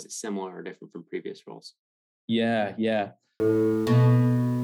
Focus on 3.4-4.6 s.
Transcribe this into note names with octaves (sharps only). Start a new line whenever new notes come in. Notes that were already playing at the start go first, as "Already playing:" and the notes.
Already playing: A2
B2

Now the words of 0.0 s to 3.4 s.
it similar or different from previous roles? Yeah, yeah.